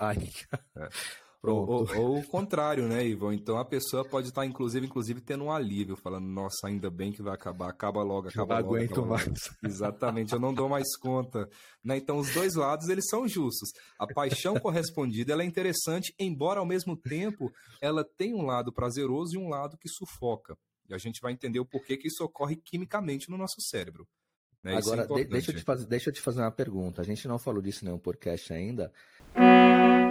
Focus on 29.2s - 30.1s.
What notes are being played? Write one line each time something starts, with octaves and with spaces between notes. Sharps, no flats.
F#3 B3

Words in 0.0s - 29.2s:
Ai. É. Ou, ou, ou, o contrário, né, Ivan? Então a pessoa pode estar, inclusive, inclusive, tendo um alívio, falando, nossa, ainda bem que vai acabar, acaba logo, acaba não logo. aguento mais. Logo. Exatamente, eu não dou mais conta. Né? Então, os dois lados, eles são justos. A paixão correspondida, ela é interessante, embora, ao mesmo tempo, ela tem um lado prazeroso e um lado que sufoca. E a gente vai entender o porquê que isso ocorre quimicamente no nosso cérebro. Né? Agora, é deixa, eu te fazer, deixa eu te fazer uma pergunta. A gente não falou disso em nenhum podcast ainda,